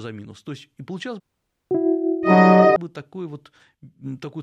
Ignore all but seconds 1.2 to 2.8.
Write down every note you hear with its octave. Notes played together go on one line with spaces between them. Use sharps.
E4 F#4
D3 F#3 G3 D#5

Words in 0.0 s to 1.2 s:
и за минус. То есть, и получался